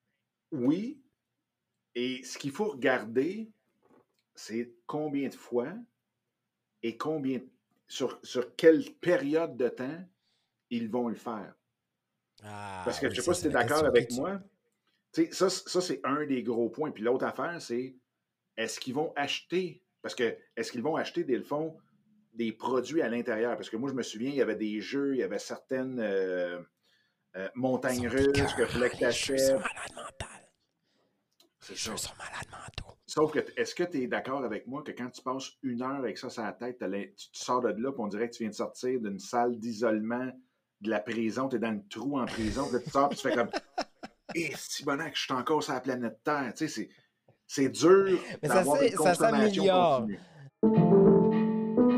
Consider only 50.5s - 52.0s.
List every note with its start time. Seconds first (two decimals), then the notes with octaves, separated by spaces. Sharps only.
50.63 A3
50.77 F3
50.91 G3
51.06 A3
51.77 B3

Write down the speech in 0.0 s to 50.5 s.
oui. Et ce qu'il faut regarder, c'est combien de fois et combien, sur, sur quelle période de temps ils vont le faire? Parce que je ne sais pas si tu es d'accord avec moi. Tu sais, ça, ça c'est un des gros points. Puis l'autre affaire, c'est est-ce qu'ils vont acheter, parce que est-ce qu'ils vont acheter, des le fond, des produits à l'intérieur? Parce que moi, je me souviens, il y avait des jeux, il y avait certaines euh, euh, montagnes russes que fallait que tu achètes. Les ça. jeux sont malades mentaux. Sauf que, est-ce que tu es d'accord avec moi que quand tu passes une heure avec ça sur la tête, tu, tu sors de là, puis on dirait que tu viens de sortir d'une salle d'isolement de la prison, tu es dans le trou en prison, puis tu sors, puis tu fais comme Eh, si bonac, je suis encore sur la planète Terre. Tu sais, c'est, c'est dur Mais ça ça s'améliore.